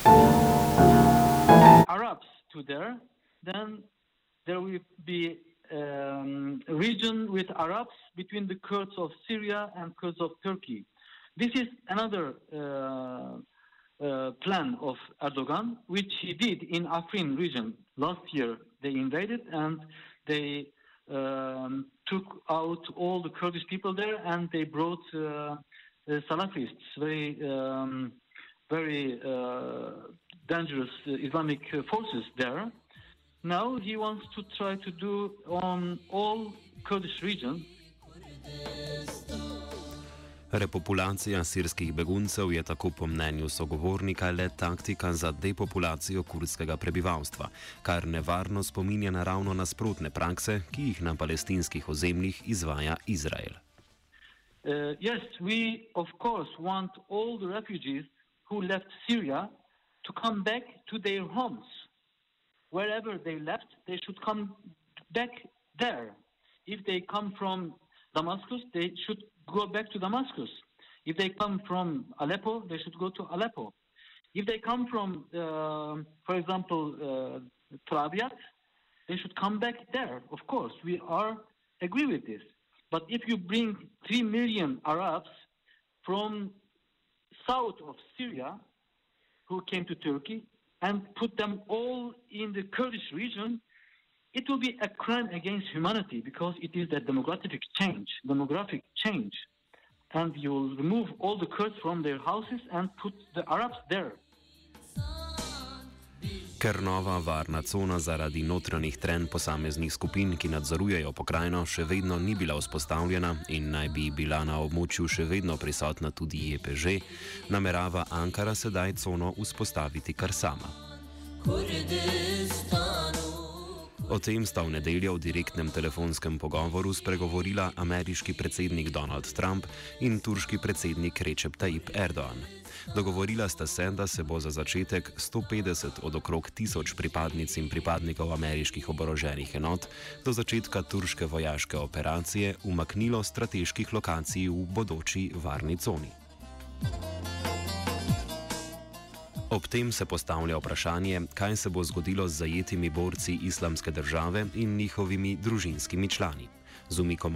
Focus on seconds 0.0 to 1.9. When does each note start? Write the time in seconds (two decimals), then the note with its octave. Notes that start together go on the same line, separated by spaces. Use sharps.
0.05 F1 D#2 D3 A5
0.77 D#2 C#3 F3
1.48 A#1 A2 E3 G#5
1.62 A#5
1.65 A5